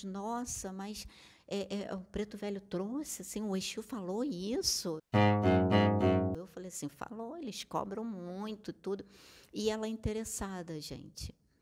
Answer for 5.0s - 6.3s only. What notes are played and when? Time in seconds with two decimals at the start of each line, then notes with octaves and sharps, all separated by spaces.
5.13 G#2
5.43 F#2
5.71 G#2
6.00 F#2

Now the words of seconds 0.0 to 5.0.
Nossa, mas é, é, o Preto Velho trouxe, assim, o Exu falou isso.